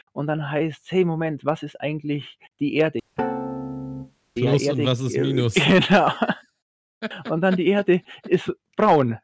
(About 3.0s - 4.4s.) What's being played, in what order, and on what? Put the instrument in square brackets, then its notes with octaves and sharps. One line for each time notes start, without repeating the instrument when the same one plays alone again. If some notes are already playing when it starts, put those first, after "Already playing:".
[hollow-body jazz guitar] C#2 A#3 C4 A4 F#5 A5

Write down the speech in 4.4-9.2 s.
Plus ja, Erde, und was ist Minus? Genau. Und dann die Erde ist braun.